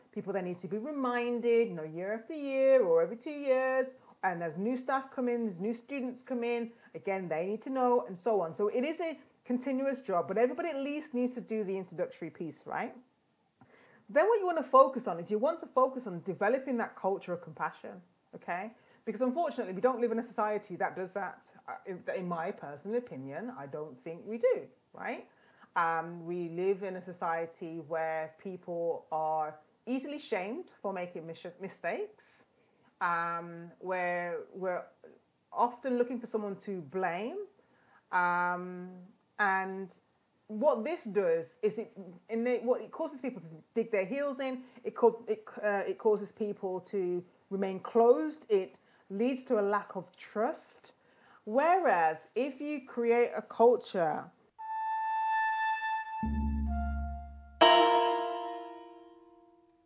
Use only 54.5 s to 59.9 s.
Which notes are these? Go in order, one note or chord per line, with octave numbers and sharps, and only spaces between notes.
A5
C#2 A3
F5
E4 F4 A#4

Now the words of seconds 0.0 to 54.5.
People then need to be reminded, you know, year after year or every two years. And as new staff come in, as new students come in, again, they need to know, and so on. So it is a continuous job, but everybody at least needs to do the introductory piece, right? Then what you want to focus on is you want to focus on developing that culture of compassion, okay? Because unfortunately, we don't live in a society that does that. Uh, in my personal opinion, I don't think we do, right? Um, we live in a society where people are easily shamed for making mis- mistakes, um, where we're often looking for someone to blame. Um, and what this does is it, what it causes people to dig their heels in. It it uh, it causes people to remain closed. It leads to a lack of trust. Whereas if you create a culture